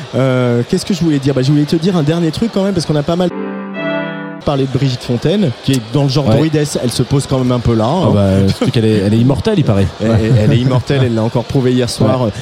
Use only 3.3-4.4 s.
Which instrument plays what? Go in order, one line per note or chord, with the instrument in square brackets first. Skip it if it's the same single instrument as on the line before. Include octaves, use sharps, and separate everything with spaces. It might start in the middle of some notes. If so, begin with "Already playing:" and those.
Already playing: [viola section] D3 G3 C4
E3 G3 D4 E5